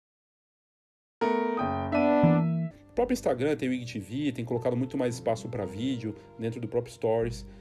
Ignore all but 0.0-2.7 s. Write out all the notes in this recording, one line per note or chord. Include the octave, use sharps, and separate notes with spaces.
A3 B3 A#4
F#1 G5 D#6
B3 D4 E5 D#7
E3 A#3